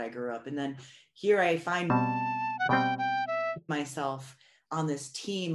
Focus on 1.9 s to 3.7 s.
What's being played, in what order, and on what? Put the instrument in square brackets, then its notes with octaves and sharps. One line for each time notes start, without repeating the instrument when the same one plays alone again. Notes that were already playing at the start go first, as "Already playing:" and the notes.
Already playing: [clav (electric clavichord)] B2 G3 C4 [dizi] A5
[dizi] F#5
[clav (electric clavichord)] B2 G3 C4 [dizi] G5
[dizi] G5
E5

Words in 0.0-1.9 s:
I grew up. And then here I find